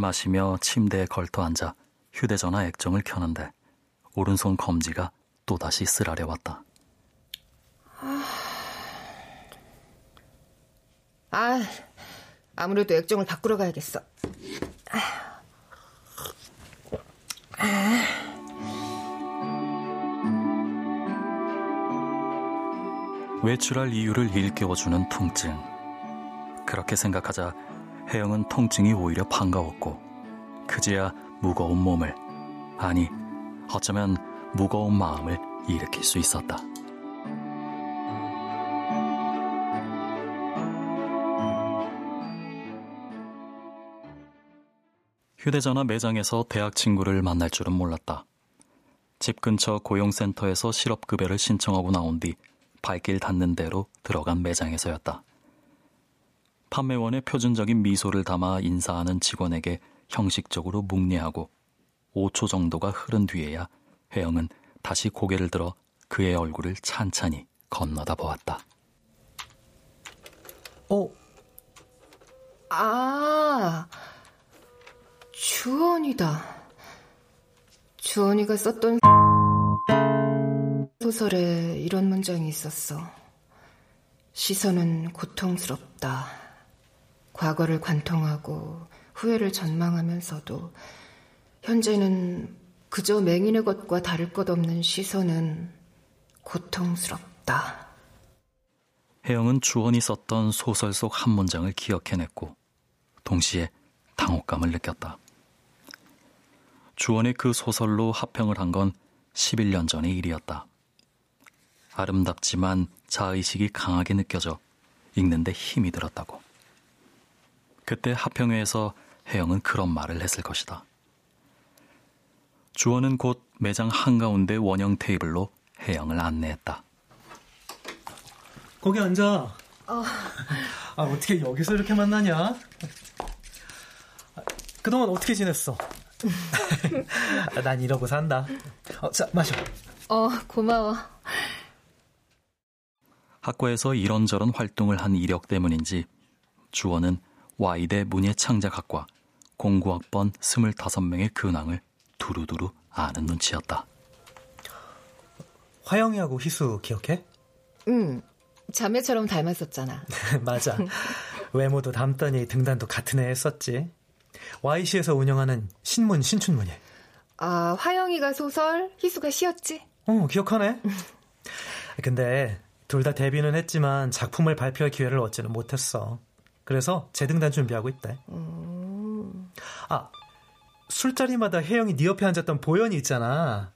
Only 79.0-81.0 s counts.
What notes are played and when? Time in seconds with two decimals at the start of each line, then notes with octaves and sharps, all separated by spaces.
79.03 D#2 G#2 C6
79.89 C#3 A3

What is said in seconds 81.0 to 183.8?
소설에 이런 문장이 있었어. 시선은 고통스럽다. 과거를 관통하고 후회를 전망하면서도 현재는 그저 맹인의 것과 다를 것 없는 시선은 고통스럽다. 혜영은 주원이 썼던 소설 속한 문장을 기억해냈고 동시에 당혹감을 느꼈다. 주원의 그 소설로 합평을 한건 11년 전의 일이었다. 아름답지만 자의식이 강하게 느껴져 읽는데 힘이 들었다고. 그때 합평회에서 혜영은 그런 말을 했을 것이다. 주원은 곧 매장 한가운데 원형 테이블로 혜영을 안내했다. 거기 앉아. 어. 아, 어떻게 여기서 이렇게 만나냐? 그동안 어떻게 지냈어? 난 이러고 산다. 어, 자, 마셔. 어, 고마워. 학과에서 이런저런 활동을 한 이력 때문인지 주원은 와이대 문예창작학과 공구학번 25명의 근황을 두루두루 아는 눈치였다. 화영이하고 희수 기억해? 응. 자매처럼 닮았었잖아. 맞아. 외모도 닮더니 등단도 같은 애 했었지. YC에서 운영하는 신문 신춘문예. 아, 화영이가 소설, 희수가 시였지? 어, 기억하네. 근데 둘다 데뷔는 했지만 작품을 발표할 기회를 얻지는 못했어. 그래서 재등단 준비하고 있대. 음... 아, 술자리마다 혜영이 네 옆에 앉았던 보현이 있잖아.